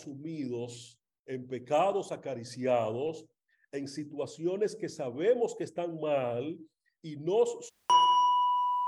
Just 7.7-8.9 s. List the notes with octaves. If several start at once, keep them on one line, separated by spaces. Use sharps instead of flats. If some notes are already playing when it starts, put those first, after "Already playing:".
B5